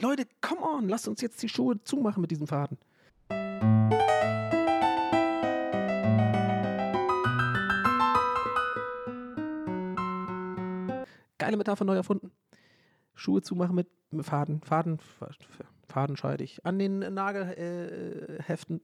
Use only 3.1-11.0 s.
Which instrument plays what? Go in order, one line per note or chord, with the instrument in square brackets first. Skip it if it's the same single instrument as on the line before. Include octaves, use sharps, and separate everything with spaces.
[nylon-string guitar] G3 [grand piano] E5
[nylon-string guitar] A2
[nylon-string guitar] A4 [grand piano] F#5
[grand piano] G5
D#5 F#5
[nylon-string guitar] A2 [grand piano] E5
[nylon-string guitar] E4 [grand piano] E5
[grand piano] E5 G5
[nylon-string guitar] C4 [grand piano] F#5 A5
[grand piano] F#5 A5
[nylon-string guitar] E4 [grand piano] E5 G5
[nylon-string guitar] C4 [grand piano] D#5 F#5
[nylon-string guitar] G3 [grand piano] D#5 F#5
[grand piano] E5
[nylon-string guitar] A2 [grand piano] E5
[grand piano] D#5 F#5
[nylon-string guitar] G3 [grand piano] D#5 F#5
[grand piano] D#5 F#5
[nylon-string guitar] C4 [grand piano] D#5 F#5
[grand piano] E5 G5
[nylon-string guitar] F#4 [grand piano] G5 B5
[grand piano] B5 D#6
[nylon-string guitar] B2 [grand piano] D#6 F#6
[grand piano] E6 G6
[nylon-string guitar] G3 [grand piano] F#6 A6
[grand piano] E6 G6
[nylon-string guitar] B3 [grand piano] C6 E6
[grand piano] A5 C6
[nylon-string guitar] B4 [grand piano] B5 D#6
[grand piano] C6 E6
[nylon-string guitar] B4
[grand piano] D#6 F#6
[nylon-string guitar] B4
B3
D#4
F#3
[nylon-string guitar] F#3 [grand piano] C6 E6
[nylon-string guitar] F#3
F#3
C4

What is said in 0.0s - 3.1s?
Leute, come on, lasst uns jetzt die Schuhe zumachen mit diesem Faden.